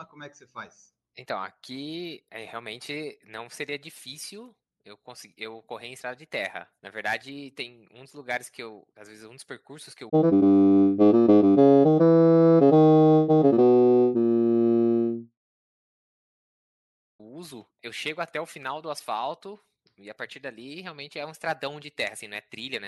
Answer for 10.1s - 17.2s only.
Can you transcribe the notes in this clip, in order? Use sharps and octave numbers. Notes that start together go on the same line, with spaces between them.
D#3
E3
G2
G2
G#2
A#2
G#2
G2
C#3
D#3
E3
C#3
D#3
D#3
C#3
A#2
B2
A#2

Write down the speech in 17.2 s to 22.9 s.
uso, eu chego até o final do asfalto, e a partir dali, realmente é um estradão de terra, assim, não é trilha, não